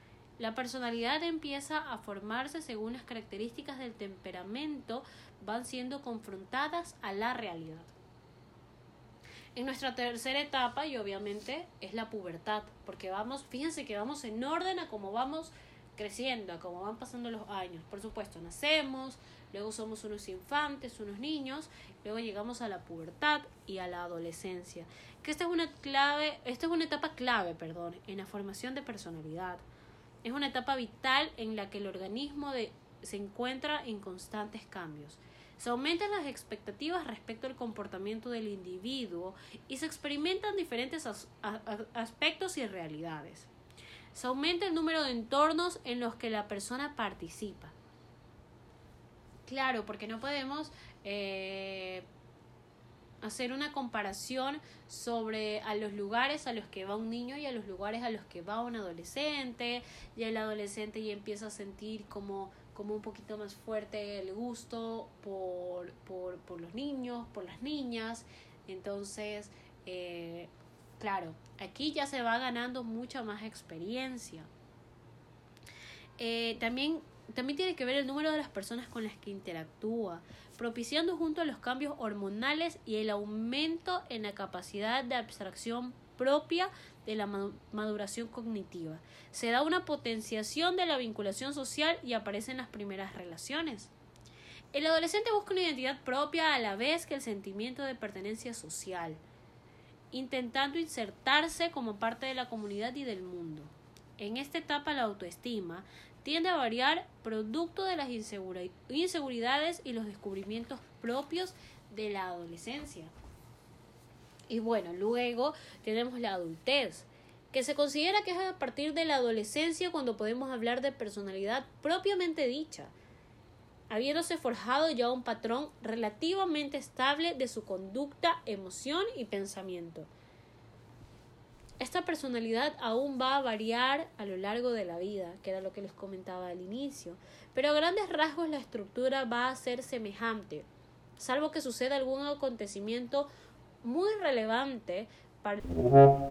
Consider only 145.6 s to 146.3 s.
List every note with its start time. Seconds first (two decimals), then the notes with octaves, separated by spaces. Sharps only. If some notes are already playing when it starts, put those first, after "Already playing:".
145.65 F2
145.73 E2
145.81 B2
145.89 C#3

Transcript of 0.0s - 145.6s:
La personalidad empieza a formarse según las características del temperamento van siendo confrontadas a la realidad. En nuestra tercera etapa, y obviamente, es la pubertad, porque vamos, fíjense que vamos en orden a cómo vamos creciendo, como van pasando los años. Por supuesto, nacemos, luego somos unos infantes, unos niños, luego llegamos a la pubertad y a la adolescencia. Que esta es una clave, esta es una etapa clave, perdón, en la formación de personalidad. Es una etapa vital en la que el organismo de, se encuentra en constantes cambios. Se aumentan las expectativas respecto al comportamiento del individuo y se experimentan diferentes aspectos y realidades. Se aumenta el número de entornos en los que la persona participa. Claro, porque no podemos eh, hacer una comparación sobre a los lugares a los que va un niño y a los lugares a los que va un adolescente. Y el adolescente ya empieza a sentir como como un poquito más fuerte el gusto por, por, por los niños, por las niñas. Entonces, eh, claro, aquí ya se va ganando mucha más experiencia. Eh, también, también tiene que ver el número de las personas con las que interactúa, propiciando junto a los cambios hormonales y el aumento en la capacidad de abstracción propia de la maduración cognitiva. Se da una potenciación de la vinculación social y aparecen las primeras relaciones. El adolescente busca una identidad propia a la vez que el sentimiento de pertenencia social, intentando insertarse como parte de la comunidad y del mundo. En esta etapa la autoestima tiende a variar producto de las inseguridades y los descubrimientos propios de la adolescencia. Y bueno, luego tenemos la adultez, que se considera que es a partir de la adolescencia cuando podemos hablar de personalidad propiamente dicha, habiéndose forjado ya un patrón relativamente estable de su conducta, emoción y pensamiento. Esta personalidad aún va a variar a lo largo de la vida, que era lo que les comentaba al inicio, pero a grandes rasgos la estructura va a ser semejante, salvo que suceda algún acontecimiento muy relevante para